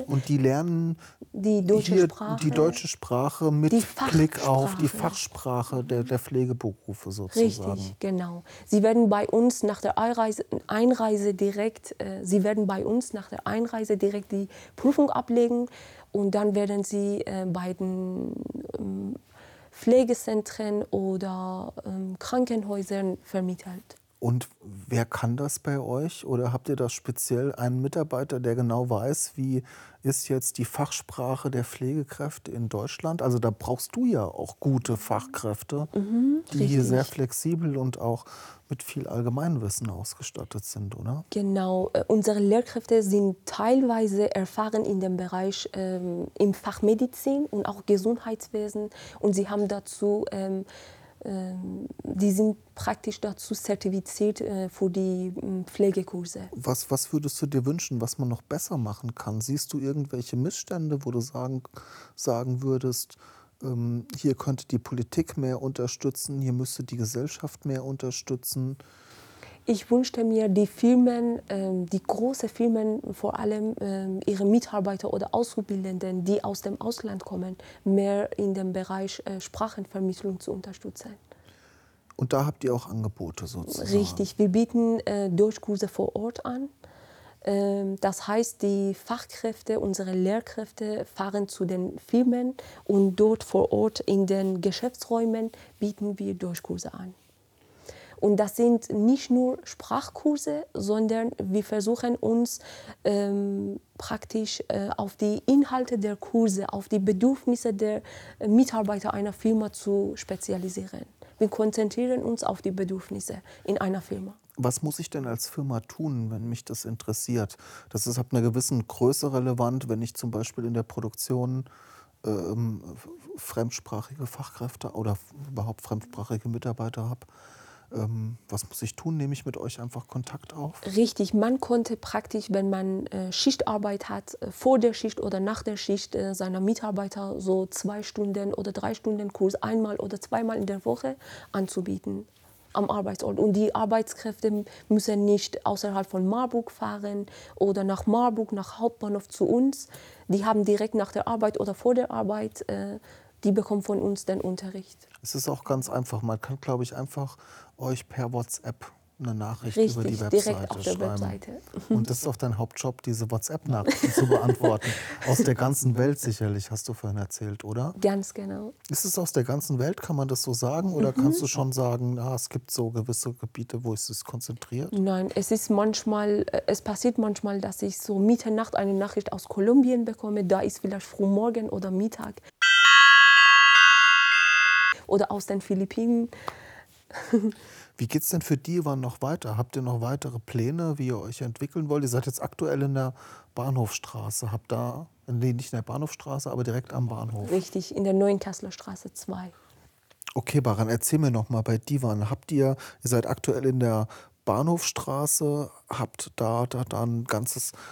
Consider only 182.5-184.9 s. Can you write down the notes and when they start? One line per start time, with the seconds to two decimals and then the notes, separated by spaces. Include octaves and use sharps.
182.62 F6 G6 B6 E7 F#7 G7
182.85 C#6 D#6 G#6 A#6 F7 F#7
183.36 C#6 B6 F7 F#7
183.75 C#6 D#6 F#6 G6 C7 F7
184.32 C7 E7